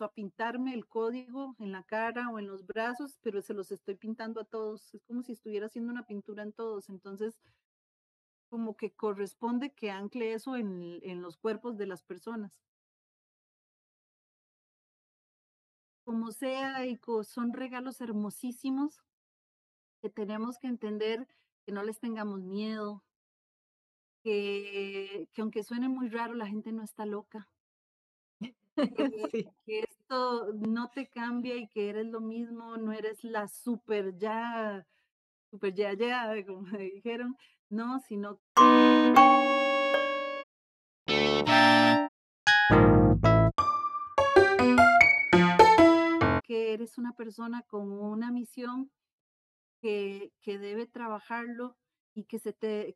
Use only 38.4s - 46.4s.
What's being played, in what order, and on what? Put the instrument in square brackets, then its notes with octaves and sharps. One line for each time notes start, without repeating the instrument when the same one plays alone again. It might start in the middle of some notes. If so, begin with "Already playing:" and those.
[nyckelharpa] B3 D#4 [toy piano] C6 D6
[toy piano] D4 G5 C#6 [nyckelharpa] C#5
[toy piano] D5
[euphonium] D2 [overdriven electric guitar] A3
[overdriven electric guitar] A#2 [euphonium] D4 [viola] E5 G5 [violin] A#5 A6
[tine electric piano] G#5 F#6 G#6 A#6
A#1 G#2 D#3 F3 A#3
A1 E4 E5
[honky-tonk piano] D6
C#5
G4
B3
F5
C#7
F3
A4
E4
F1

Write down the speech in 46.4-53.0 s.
que eres una persona con una misión que que debe trabajarlo y que se te